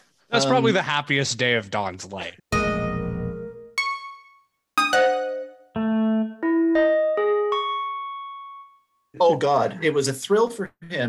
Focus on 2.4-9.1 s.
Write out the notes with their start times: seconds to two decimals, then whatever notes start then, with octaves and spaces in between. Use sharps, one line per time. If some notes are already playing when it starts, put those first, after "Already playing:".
2.52 E1 A#1 G#3 A#4 D#5
3.78 C#6
4.78 D4 D#6
4.93 C5 D#5 E5 F#5
5.76 A3
6.43 E4
6.75 D#5
7.17 G#4
7.52 C#6